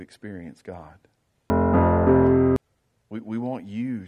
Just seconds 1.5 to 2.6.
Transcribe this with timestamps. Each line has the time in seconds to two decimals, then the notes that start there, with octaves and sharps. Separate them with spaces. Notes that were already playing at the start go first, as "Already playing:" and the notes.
Already playing: F1
1.73 F2
2.07 C3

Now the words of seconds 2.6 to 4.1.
We, we want you